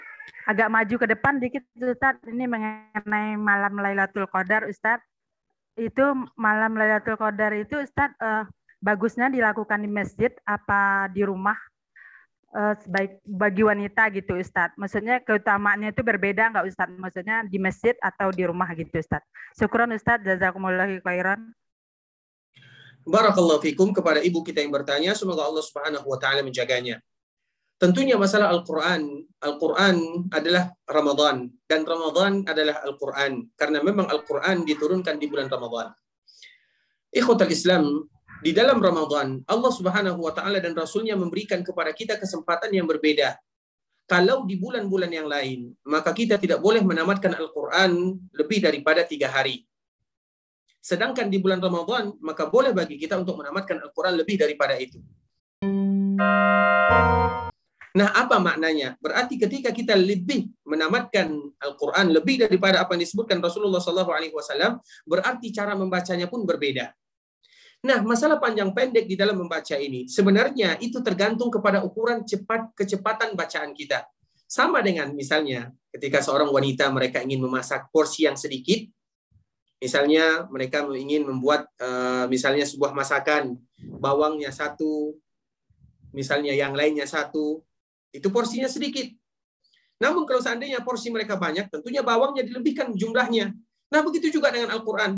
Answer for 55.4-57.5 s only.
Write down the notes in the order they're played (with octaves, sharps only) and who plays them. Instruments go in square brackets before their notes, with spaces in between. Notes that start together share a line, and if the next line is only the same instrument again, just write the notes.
[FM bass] G3
[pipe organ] C5 D#5 F5
[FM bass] F2 [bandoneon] B3 A#4 C6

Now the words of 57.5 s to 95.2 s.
Nah, apa maknanya? Berarti ketika kita lebih menamatkan Al-Quran lebih daripada apa yang disebutkan Rasulullah SAW, berarti cara membacanya pun berbeda. Nah, masalah panjang pendek di dalam membaca ini sebenarnya itu tergantung kepada ukuran cepat kecepatan bacaan kita. Sama dengan misalnya ketika seorang wanita mereka ingin memasak porsi yang sedikit, misalnya mereka ingin membuat uh, misalnya sebuah masakan bawangnya satu, misalnya yang lainnya satu, itu porsinya sedikit. Namun kalau seandainya porsi mereka banyak, tentunya bawangnya dilebihkan jumlahnya. Nah begitu juga dengan Al-Quran.